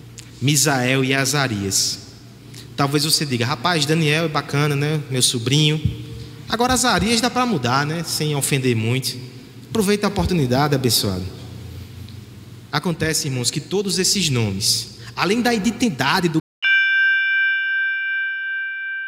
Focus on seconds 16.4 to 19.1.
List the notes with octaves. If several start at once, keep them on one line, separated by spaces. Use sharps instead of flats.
G6 D7 F7 F#7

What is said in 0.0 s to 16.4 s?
Misael e Azarias. Talvez você diga, rapaz, Daniel é bacana, né? Meu sobrinho. Agora Azarias dá para mudar, né? Sem ofender muito. Aproveita a oportunidade, abençoado. Acontece, irmãos, que todos esses nomes, além da identidade do